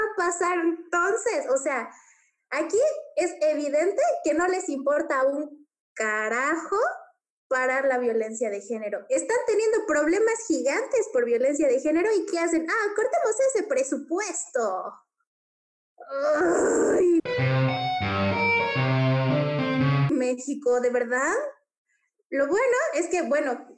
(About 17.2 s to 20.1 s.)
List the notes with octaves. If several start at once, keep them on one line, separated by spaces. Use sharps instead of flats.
B4
C3
F#5
G2
A#4
C#5
C3
D3
C4
C#3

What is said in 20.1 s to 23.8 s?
México, ¿de verdad? Lo bueno es que, bueno,